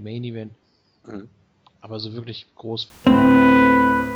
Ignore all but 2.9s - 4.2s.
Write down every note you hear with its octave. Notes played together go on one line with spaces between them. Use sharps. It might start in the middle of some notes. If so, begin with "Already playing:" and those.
D2 A2 C4 B4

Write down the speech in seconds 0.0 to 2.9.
Main Event. Mhm. Aber so wirklich groß